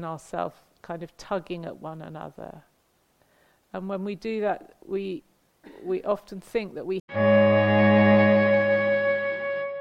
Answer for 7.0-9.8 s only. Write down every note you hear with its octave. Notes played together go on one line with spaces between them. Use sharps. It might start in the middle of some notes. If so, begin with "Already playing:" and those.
G#2 G#3 C#5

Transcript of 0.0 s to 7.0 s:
ourselves kind of tugging at one another. And when we do that, we we often think that we